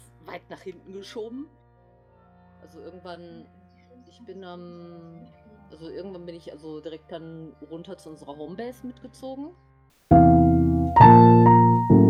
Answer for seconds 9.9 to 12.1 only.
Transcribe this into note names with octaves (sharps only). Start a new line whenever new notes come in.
E2 C3 E3 F5
A#5
A#2 F3 A#3 A5
A#5
A2 F#3 A#3 C#4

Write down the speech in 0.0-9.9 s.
weit nach hinten geschoben. Also irgendwann, ich bin am, also irgendwann bin ich also direkt dann runter zu unserer Homebase mitgezogen.